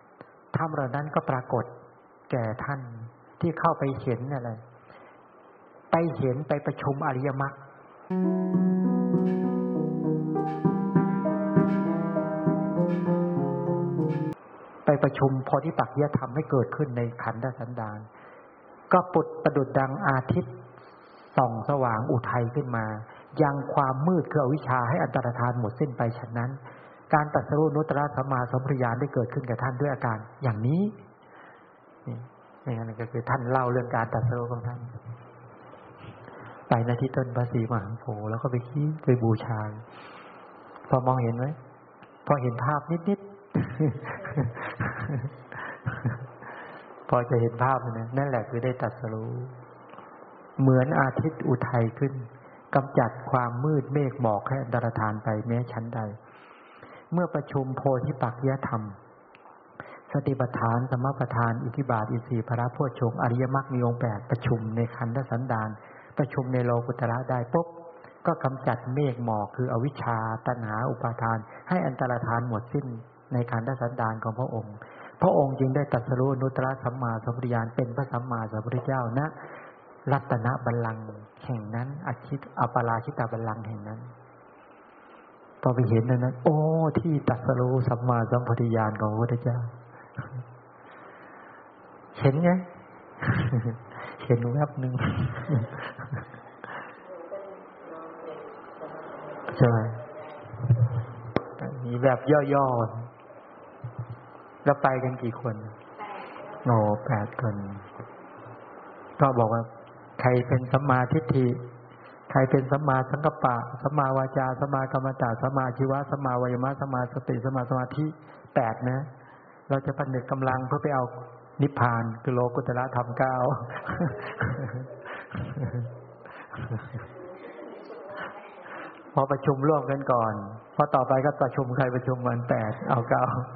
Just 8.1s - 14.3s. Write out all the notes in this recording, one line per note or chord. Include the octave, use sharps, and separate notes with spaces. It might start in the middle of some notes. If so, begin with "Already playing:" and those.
Already playing: F#3
E4
F#3
B3
F#3
B3
D#3
D#3
G4
G3
G3
D#4
G3
E3
D#4
G3
F3
F3
C#3
F3
D#3